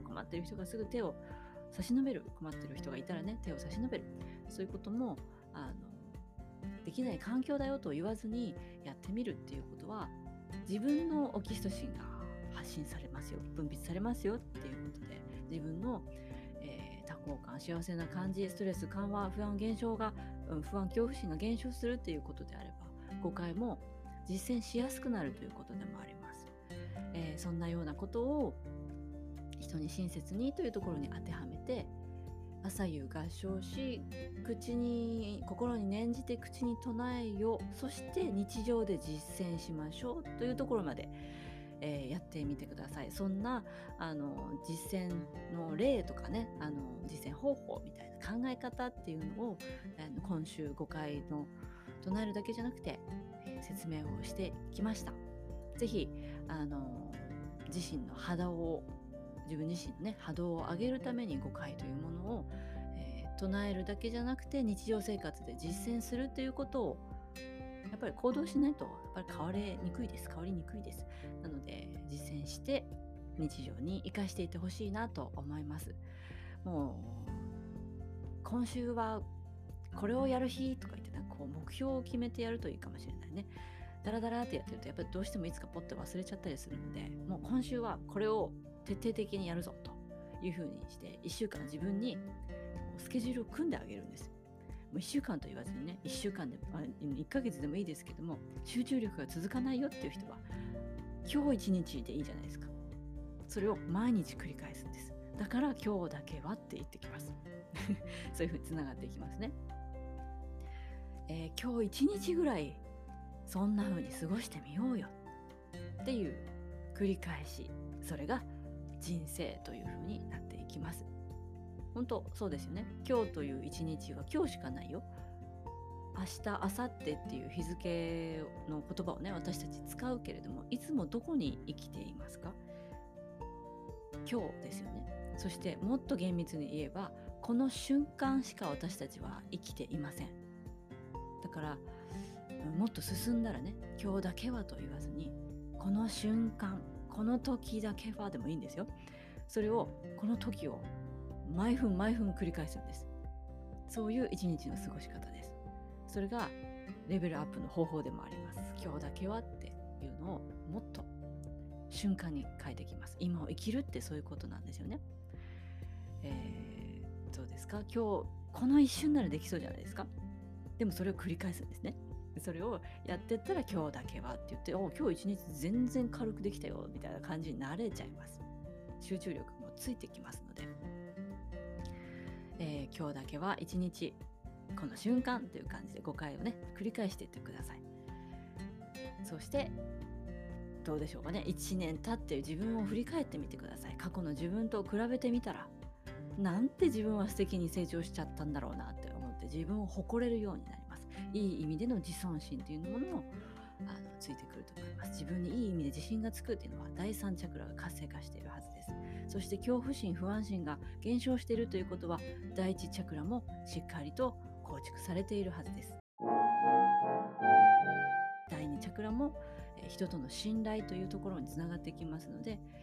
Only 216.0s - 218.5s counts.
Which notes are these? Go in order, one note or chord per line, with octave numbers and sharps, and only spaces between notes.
A#1 G#2 F3 A3 G#5
C2 A#2 G3 A#3
C2 C3 F3 A3
B1 A2 F#3 A3 G5
F#2 C#3 E3 G#3 G5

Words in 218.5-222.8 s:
第二チャクラも、えー、人との信頼というところにつながってきますので、